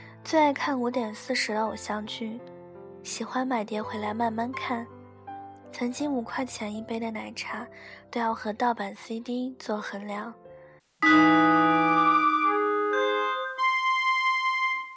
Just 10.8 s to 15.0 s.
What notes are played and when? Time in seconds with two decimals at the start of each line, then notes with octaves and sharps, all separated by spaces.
11.02 E3 D#4 D#6 F#6 B6
11.52 D6
12.43 G#4
12.93 C5 G6
13.58 C6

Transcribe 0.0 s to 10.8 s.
最爱看五点四十的偶像剧。喜欢买碟回来慢慢看，曾经五块钱一杯的奶茶 都要和盗版 CD 做衡量，